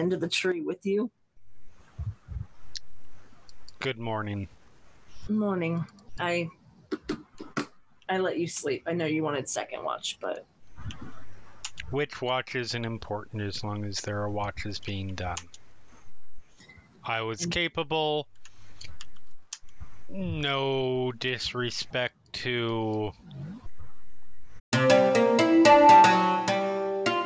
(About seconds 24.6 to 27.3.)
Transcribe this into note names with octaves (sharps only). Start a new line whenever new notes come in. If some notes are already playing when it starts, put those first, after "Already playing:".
C3
G3
A#3
E4
D4
G3
F#3
G3
F4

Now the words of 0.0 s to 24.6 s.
into the tree with you. Good morning. Morning. I I let you sleep. I know you wanted second watch, but Which watch isn't important as long as there are watches being done. I was mm. capable. No disrespect to